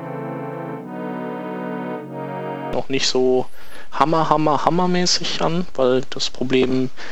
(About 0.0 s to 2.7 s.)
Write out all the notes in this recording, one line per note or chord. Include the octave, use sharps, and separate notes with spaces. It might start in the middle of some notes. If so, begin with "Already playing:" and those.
Already playing: C#3 E3 A3 C4
D3 F#3 B3 D#4
C#3 F#3 A#3 D#4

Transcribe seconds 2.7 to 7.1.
noch nicht so hammer, hammer, hammermäßig an, weil das Problem,